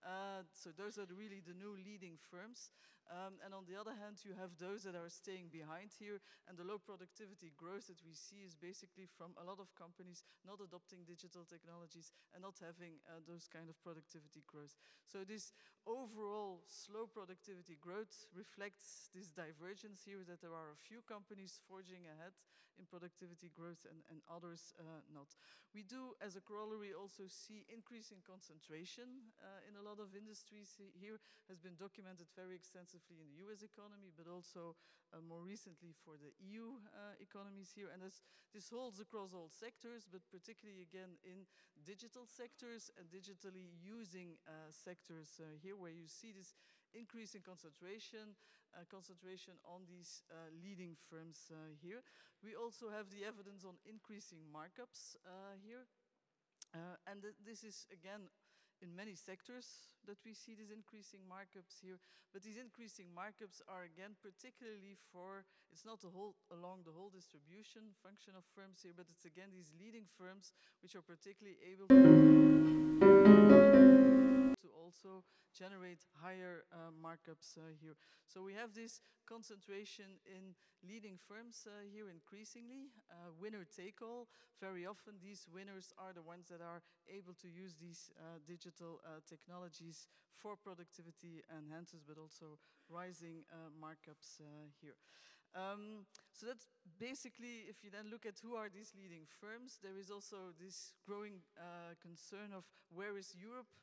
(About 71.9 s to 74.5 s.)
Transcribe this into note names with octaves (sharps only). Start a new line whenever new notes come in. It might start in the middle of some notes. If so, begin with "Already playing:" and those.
Already playing: C4 C#4
D#3
G3
G#3
C#4
C4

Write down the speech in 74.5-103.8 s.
to also generate higher uh, markups uh, here. So we have this concentration in leading firms uh, here increasingly, uh, winner take all. Very often these winners are the ones that are able to use these uh, digital uh, technologies for productivity enhances, but also rising uh, markups uh, here. Um, so that's basically, if you then look at who are these leading firms, there is also this growing uh, concern of where is Europe